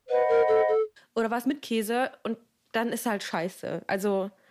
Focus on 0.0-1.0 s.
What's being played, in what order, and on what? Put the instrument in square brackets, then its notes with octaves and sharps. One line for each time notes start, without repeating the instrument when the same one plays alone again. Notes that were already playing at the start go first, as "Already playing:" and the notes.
[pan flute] B4 [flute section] C5 D#5 F#5 B5
[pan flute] A#4
A4
A4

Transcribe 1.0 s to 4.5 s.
oder war es mit Käse? Und dann ist halt scheiße. Also.